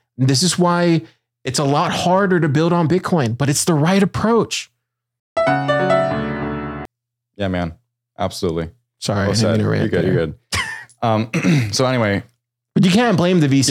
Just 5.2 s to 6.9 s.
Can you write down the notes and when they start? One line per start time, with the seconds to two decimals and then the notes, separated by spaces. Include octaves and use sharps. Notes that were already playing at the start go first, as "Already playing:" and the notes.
5.37 E5
5.47 C#3 F#5
5.68 D5
5.79 F#3
5.90 E5
6.11 D2
6.42 D2